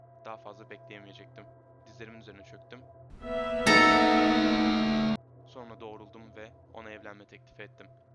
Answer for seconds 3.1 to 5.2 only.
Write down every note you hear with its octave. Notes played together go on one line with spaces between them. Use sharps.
A#3 B3 E5
A3 D#4 A4 F#5 A#5